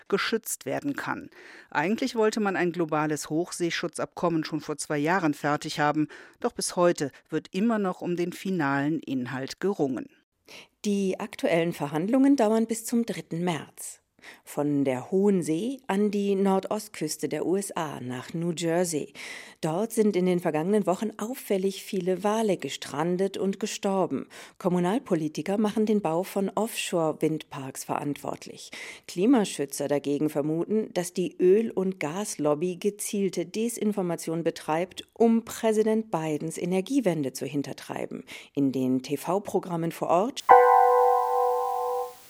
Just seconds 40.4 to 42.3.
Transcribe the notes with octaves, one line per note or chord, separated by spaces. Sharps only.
B4 F#5 G5 A5 B5 C6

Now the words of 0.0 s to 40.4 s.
geschützt werden kann. Eigentlich wollte man ein globales Hochseeschutzabkommen schon vor zwei Jahren fertig haben, doch bis heute wird immer noch um den finalen Inhalt gerungen. Die aktuellen Verhandlungen dauern bis zum 3. März. Von der Hohen See an die Nordostküste der USA nach New Jersey. Dort sind in den vergangenen Wochen auffällig viele Wale gestrandet und gestorben. Kommunalpolitiker machen den Bau von Offshore-Windparks verantwortlich. Klimaschützer dagegen vermuten, dass die Öl- und Gaslobby gezielte Desinformation betreibt, um Präsident Bidens Energiewende zu hintertreiben. In den TV-Programmen vor Ort